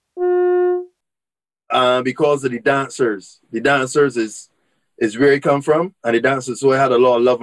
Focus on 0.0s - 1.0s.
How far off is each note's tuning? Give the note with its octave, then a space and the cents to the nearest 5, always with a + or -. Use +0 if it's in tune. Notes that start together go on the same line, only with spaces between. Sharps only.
F4 +45